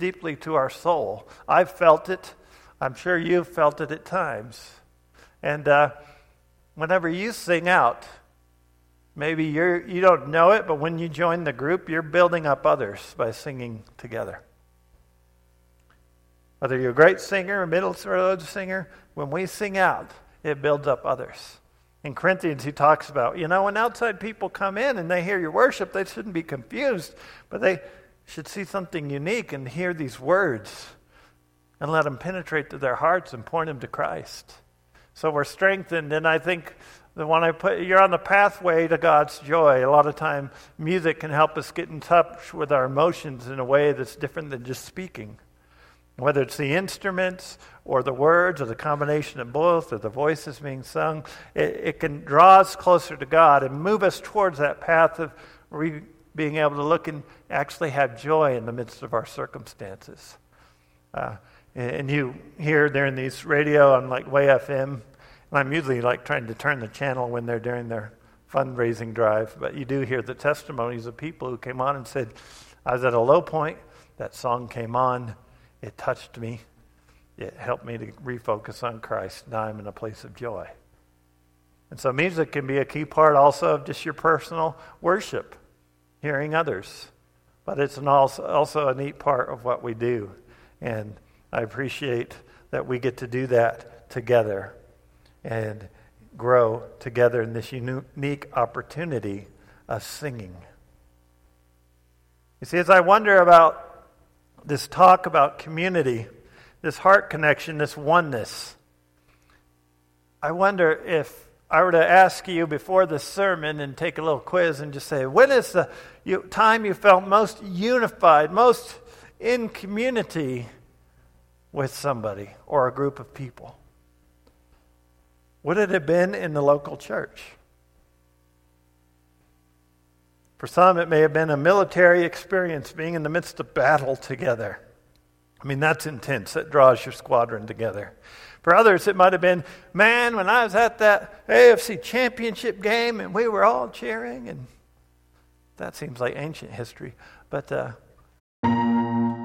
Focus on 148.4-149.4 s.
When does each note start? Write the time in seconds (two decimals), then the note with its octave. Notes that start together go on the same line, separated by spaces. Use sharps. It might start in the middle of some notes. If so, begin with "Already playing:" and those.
148.63 A#2 A#5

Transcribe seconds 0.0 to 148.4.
deeply to our soul. I've felt it. I'm sure you've felt it at times. And uh, whenever you sing out, maybe you're, you don't know it, but when you join the group, you're building up others by singing together. Whether you're a great singer, a middle road singer, when we sing out, it builds up others. In Corinthians, he talks about, you know, when outside people come in and they hear your worship, they shouldn't be confused, but they should see something unique and hear these words and let them penetrate to their hearts and point them to Christ. So we're strengthened, and I think the one I put, you're on the pathway to God's joy. A lot of time, music can help us get in touch with our emotions in a way that's different than just speaking. Whether it's the instruments or the words or the combination of both or the voices being sung, it, it can draw us closer to God and move us towards that path of re- being able to look and actually have joy in the midst of our circumstances. Uh, and you hear during these radio on like Way FM, and I'm usually like trying to turn the channel when they're doing their fundraising drive, but you do hear the testimonies of people who came on and said, I was at a low point, that song came on it touched me. It helped me to refocus on Christ. Now I'm in a place of joy. And so music can be a key part also of just your personal worship, hearing others. but it's also, also a neat part of what we do. And I appreciate that we get to do that together and grow together in this unique opportunity of singing. You see, as I wonder about this talk about community, this heart connection, this oneness, I wonder if I were to ask you before the sermon and take a little quiz and just say, when is the time you felt most unified, most in community with somebody or a group of people? Would it have been in the local church? For some, it may have been a military experience, being in the midst of battle together. I mean, that's intense. That draws your squadron together. For others, it might have been, man, when I was at that AFC championship game and we were all cheering, and that seems like ancient history. But, uh,